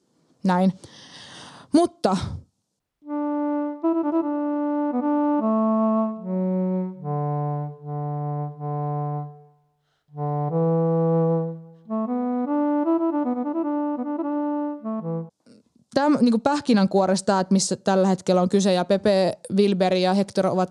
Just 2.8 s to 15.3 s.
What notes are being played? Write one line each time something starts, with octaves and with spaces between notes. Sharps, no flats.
D4
E4
E4
D4
E4
D4
B3
D4
A3
F#3
D3
D3
D3
D3
E3
A3
B3
D4
E4
E4
D4
B3
B3
D4
E4
D4
B3
D4
E4
D4
A3
E3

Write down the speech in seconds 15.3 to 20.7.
tämä niin pähkinänkuoresta, että missä tällä hetkellä on kyse, ja Pepe, Wilberi ja Hector ovat